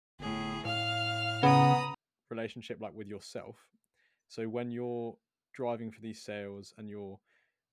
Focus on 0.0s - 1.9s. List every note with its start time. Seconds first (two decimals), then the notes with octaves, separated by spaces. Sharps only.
0.19 G1 A2 G#4
0.65 A2 F5 F6
1.43 C#3 B3 A#5 B5 D#6